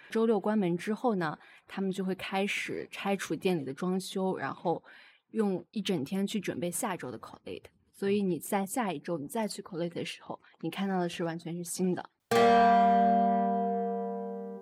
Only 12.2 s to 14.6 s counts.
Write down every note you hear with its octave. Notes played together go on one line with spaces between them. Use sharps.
G3 A#3